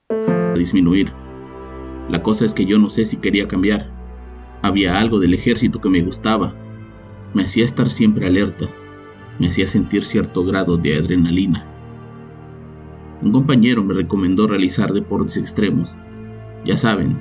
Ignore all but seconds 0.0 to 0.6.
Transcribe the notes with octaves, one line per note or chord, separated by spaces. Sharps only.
A3
F3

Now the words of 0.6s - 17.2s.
a disminuir. La cosa es que yo no sé si quería cambiar. Había algo del ejército que me gustaba. Me hacía estar siempre alerta. Me hacía sentir cierto grado de adrenalina. Un compañero me recomendó realizar deportes extremos. Ya saben,